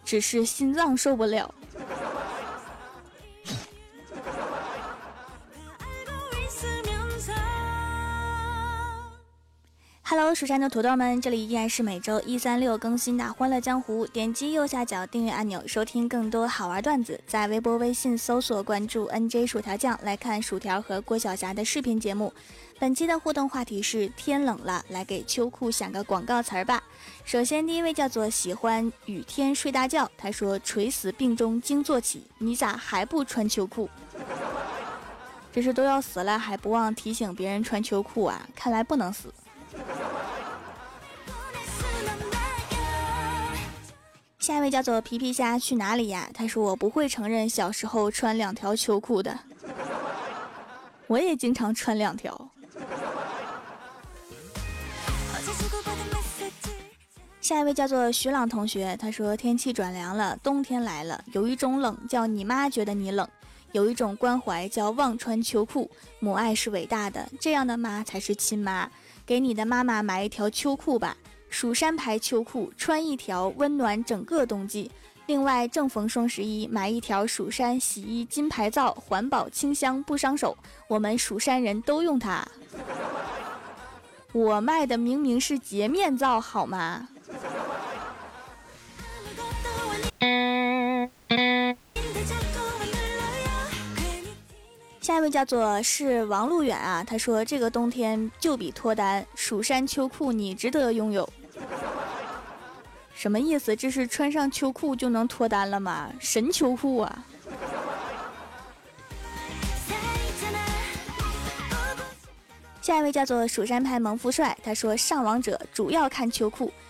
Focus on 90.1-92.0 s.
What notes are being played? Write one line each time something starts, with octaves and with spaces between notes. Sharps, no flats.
B3
A#3
B3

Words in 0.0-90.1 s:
只是心脏受不了。Hello，蜀山的土豆们，这里依然是每周一、三、六更新的《欢乐江湖》。点击右下角订阅按钮，收听更多好玩段子。在微博、微信搜索关注 “nj 薯条酱”，来看薯条和郭晓霞的视频节目。本期的互动话题是：天冷了，来给秋裤想个广告词儿吧。首先，第一位叫做喜欢雨天睡大觉，他说：“垂死病中惊坐起，你咋还不穿秋裤？这是都要死了还不忘提醒别人穿秋裤啊？看来不能死。”下一位叫做皮皮虾去哪里呀？他说我不会承认小时候穿两条秋裤的，我也经常穿两条。下一位叫做徐朗同学，他说天气转凉了，冬天来了，有一种冷叫你妈觉得你冷，有一种关怀叫忘穿秋裤。母爱是伟大的，这样的妈才是亲妈。给你的妈妈买一条秋裤吧。蜀山牌秋裤，穿一条温暖整个冬季。另外，正逢双十一，买一条蜀山洗衣金牌皂，环保清香不伤手。我们蜀山人都用它。我卖的明明是洁面皂，好吗？